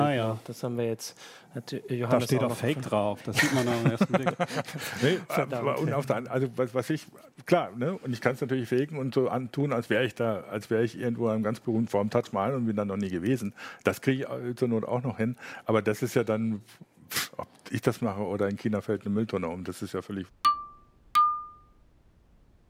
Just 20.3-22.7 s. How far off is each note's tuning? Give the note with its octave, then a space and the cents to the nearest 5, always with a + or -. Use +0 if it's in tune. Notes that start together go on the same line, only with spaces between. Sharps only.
D6 +5
D6 +45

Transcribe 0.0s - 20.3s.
Ah, ja. Das haben wir jetzt. da steht auch Fake gefunden. drauf, das sieht man am ersten Blick. nee, aber, und auf der, also was, was ich, klar, ne, und ich kann es natürlich faken und so tun, als wäre ich da, als wäre ich irgendwo am ganz berühmten Form Taj Mahal und bin da noch nie gewesen. Das kriege ich zur Not auch noch hin. Aber das ist ja dann, ob ich das mache oder in China fällt eine Mülltonne um, das ist ja völlig